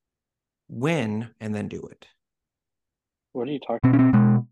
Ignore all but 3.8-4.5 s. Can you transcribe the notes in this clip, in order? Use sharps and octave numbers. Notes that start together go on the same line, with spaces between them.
B2 C4
C#4
C4
B2 G#3